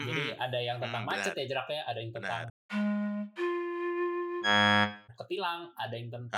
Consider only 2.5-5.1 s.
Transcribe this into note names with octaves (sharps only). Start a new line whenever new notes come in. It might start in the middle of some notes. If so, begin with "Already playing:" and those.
G#3
F4
G#2 G#6